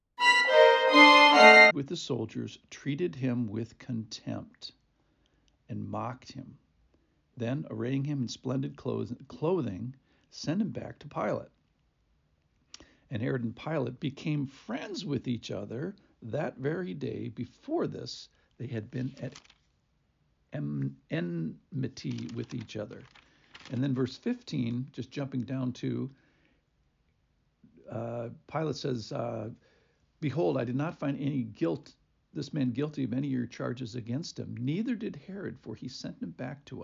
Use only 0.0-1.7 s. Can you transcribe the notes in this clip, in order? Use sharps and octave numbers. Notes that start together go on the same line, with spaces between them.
B5 F6 B6
A#4 C5 D#5
D4 C6 D#6 C7
A3 D#5 F#5 F6 A#6 C7